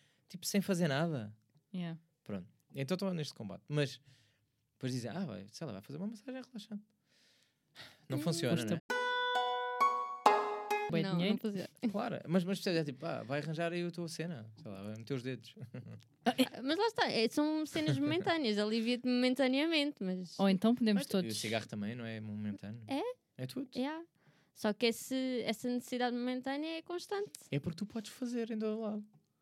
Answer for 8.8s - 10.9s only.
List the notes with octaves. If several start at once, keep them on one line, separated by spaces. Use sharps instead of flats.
B4
F#5
C#6
G#3 G#4
G#4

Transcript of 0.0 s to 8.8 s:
tipo, sem fazer nada. Yeah. Pronto. Então estou neste combate. Mas depois dizem, ah, vai, sei lá, vai fazer uma massagem relaxante. Não funciona, Custa né?